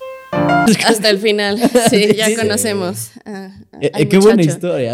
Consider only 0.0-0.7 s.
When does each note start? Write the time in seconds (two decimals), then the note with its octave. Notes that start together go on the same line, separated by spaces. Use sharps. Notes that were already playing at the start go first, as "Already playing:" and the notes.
Already playing: C5
0.33 F2 D3 F3 D5
0.49 F5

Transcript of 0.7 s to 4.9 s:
Hasta el final. Sí, ya Sí. conocemos. Eh, eh, qué buena historia.